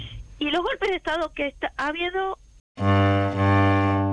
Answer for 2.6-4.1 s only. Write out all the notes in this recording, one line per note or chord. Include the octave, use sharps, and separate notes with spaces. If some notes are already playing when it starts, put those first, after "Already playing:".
G2
G2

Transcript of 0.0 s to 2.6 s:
Y los golpes de Estado que está- ha habido